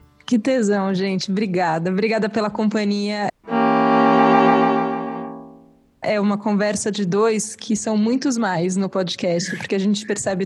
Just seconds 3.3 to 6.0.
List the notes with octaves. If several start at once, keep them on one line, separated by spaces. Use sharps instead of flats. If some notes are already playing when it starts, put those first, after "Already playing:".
E3 A#3 C#4 G4